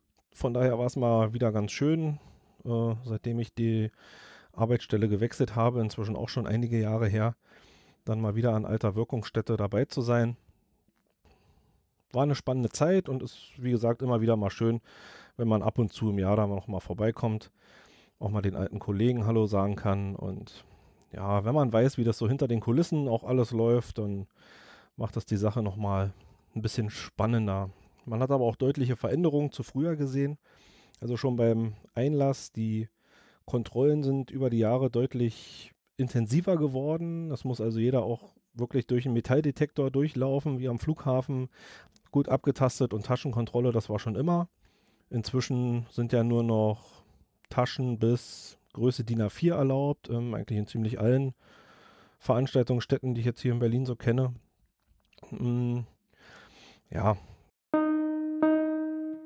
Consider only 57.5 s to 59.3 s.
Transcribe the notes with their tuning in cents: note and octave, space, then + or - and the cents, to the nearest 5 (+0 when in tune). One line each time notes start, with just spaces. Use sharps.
D#4 -10
D#4 +10